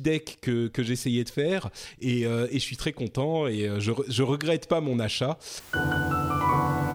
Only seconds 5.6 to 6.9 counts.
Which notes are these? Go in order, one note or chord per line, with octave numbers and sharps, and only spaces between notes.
F#1 E2 D3 F#6
F#6
E6
D6
B5
F#1 E2 D3 C#6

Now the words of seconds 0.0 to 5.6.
decks que que j'essayais de faire et, et je suis très content et je je regrette pas mon achat.